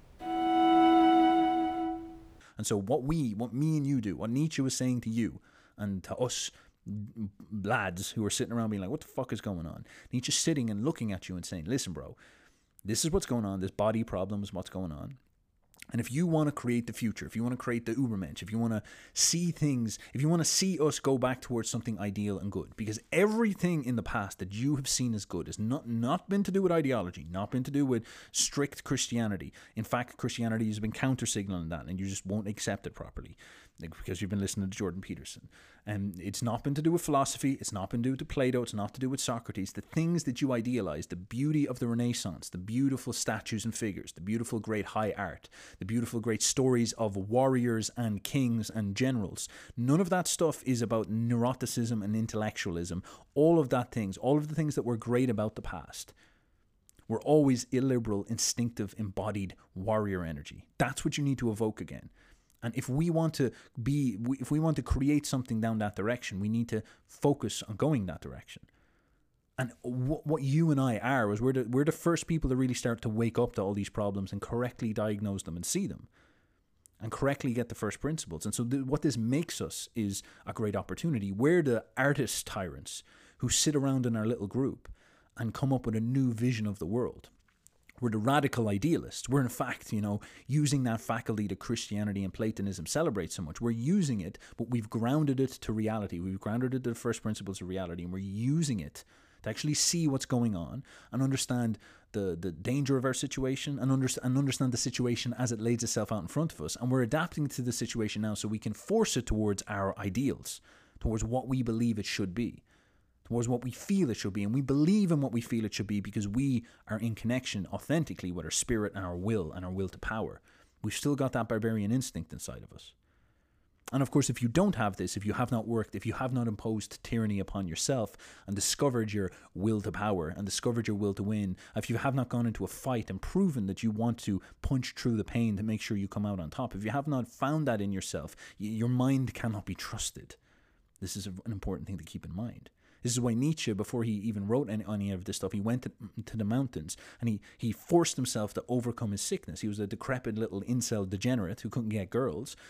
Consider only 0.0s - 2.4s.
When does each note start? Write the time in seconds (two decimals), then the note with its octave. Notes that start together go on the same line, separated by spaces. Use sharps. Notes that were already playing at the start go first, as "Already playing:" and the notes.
0.25 E4 F#5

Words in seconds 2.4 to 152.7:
And so what we, what me and you do, what Nietzsche was saying to you and to us lads who are sitting around being like, what the fuck is going on? Nietzsche's sitting and looking at you and saying, listen, bro, this is what's going on. This body problem is what's going on. And if you want to create the future, if you want to create the Ubermensch, if you want to see things, if you want to see us go back towards something ideal and good, because everything in the past that you have seen as good has not, not been to do with ideology, not been to do with strict Christianity. In fact, Christianity has been counter signaling that, and you just won't accept it properly because you've been listening to Jordan Peterson. And it's not been to do with philosophy, it's not been to do with Plato, it's not to do with Socrates. The things that you idealize, the beauty of the Renaissance, the beautiful statues and figures, the beautiful great high art, the beautiful great stories of warriors and kings and generals. None of that stuff is about neuroticism and intellectualism. All of that things, all of the things that were great about the past were always illiberal, instinctive, embodied warrior energy. That's what you need to evoke again. And if we want to be, if we want to create something down that direction, we need to focus on going that direction. And what what you and I are is we're the, we're the first people to really start to wake up to all these problems and correctly diagnose them and see them and correctly get the first principles. And so, th- what this makes us is a great opportunity. We're the artist tyrants who sit around in our little group and come up with a new vision of the world. We're the radical idealists. We're, in fact, you know, using that faculty that Christianity and Platonism celebrate so much. We're using it, but we've grounded it to reality. We've grounded it to the first principles of reality, and we're using it to actually see what's going on and understand the, the danger of our situation and, under, and understand the situation as it lays itself out in front of us. And we're adapting to the situation now so we can force it towards our ideals, towards what we believe it should be towards what we feel it should be. And we believe in what we feel it should be because we are in connection authentically with our spirit and our will and our will to power. We've still got that barbarian instinct inside of us. And of course, if you don't have this, if you have not worked, if you have not imposed tyranny upon yourself and discovered your will to power and discovered your will to win, if you have not gone into a fight and proven that you want to punch through the pain to make sure you come out on top, if you have not found that in yourself, your mind cannot be trusted. This is an important thing to keep in mind. This is why Nietzsche, before he even wrote any, any of this stuff, he went to, to, the mountains and he, he forced himself to overcome his sickness. He was a decrepit little incel degenerate who couldn't get girls.